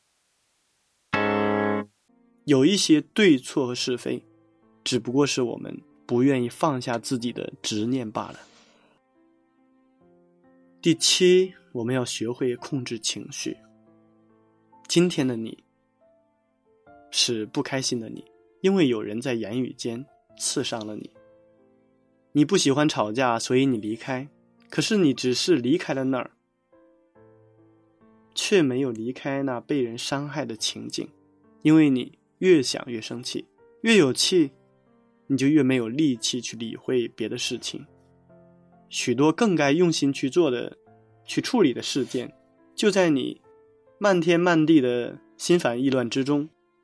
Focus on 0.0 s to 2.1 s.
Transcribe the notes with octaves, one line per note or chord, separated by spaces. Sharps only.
G#2 G#3 C#4 A4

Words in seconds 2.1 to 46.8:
有一些对错和是非，只不过是我们。不愿意放下自己的执念罢了。第七，我们要学会控制情绪。今天的你是不开心的你，因为有人在言语间刺伤了你。你不喜欢吵架，所以你离开。可是你只是离开了那儿，却没有离开那被人伤害的情景，因为你越想越生气，越有气。你就越没有力气去理会别的事情，许多更该用心去做的、去处理的事件，就在你漫天漫地的心烦意乱之中，